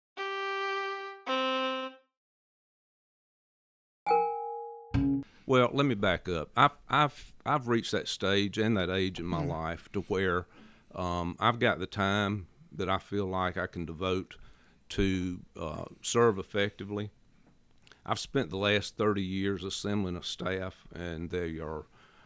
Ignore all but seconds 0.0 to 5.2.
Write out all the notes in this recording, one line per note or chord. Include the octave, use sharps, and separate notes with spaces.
G4
C4
A#4 G5 G#5
C#3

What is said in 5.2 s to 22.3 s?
well, let me back up. I've I've I've reached that stage and that age in my life to where um, I've got the time that I feel like I can devote to uh, serve effectively. I've spent the last thirty years assembling a staff, and they are